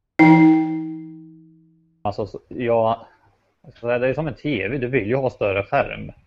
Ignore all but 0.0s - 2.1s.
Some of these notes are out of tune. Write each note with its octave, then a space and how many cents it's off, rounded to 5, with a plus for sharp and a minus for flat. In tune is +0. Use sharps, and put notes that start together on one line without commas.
E3 +15 D#4 +35 G5 +0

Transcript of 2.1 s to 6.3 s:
Alltså, jag så det är som en TV, du vill ju ha större skärm.